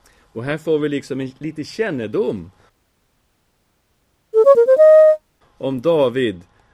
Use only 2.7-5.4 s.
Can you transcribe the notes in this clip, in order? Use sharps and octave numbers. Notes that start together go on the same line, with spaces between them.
A4
C#5
A#4
C5
D#5